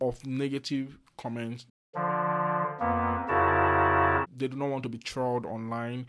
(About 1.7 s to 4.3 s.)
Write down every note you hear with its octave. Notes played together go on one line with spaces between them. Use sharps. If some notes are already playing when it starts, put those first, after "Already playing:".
D3 F3
F2 A#3 B3
F2 C#3 E4 F#4 A#4 A5